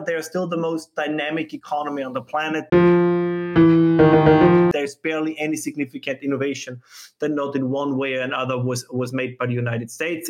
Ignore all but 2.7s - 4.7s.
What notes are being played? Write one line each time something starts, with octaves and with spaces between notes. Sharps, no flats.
F3
E3
D#3
D#3
D#3
F3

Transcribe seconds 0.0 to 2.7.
They're still the most dynamic economy on the planet.